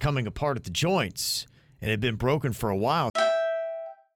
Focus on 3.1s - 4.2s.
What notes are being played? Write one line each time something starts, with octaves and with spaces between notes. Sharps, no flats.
E5 G5